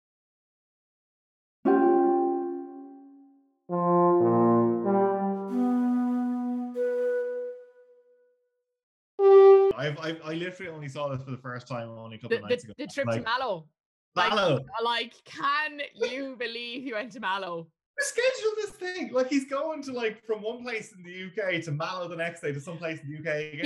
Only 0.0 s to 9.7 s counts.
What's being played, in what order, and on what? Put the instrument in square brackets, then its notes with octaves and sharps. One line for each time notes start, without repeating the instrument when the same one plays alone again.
[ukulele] C#4 F4 G4 G5
[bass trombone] F3
A#2
G3
[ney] B3
B4
[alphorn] G4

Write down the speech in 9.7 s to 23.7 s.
I've, I've I literally only saw this for the first time only a couple the, of nights the, ago. the trip like, to Mallow. Like, Mallow, like, can you believe you went to Mallow? Schedule this thing. Like he's going to like from one place in the UK to Mallow the next day to some place in the UK again.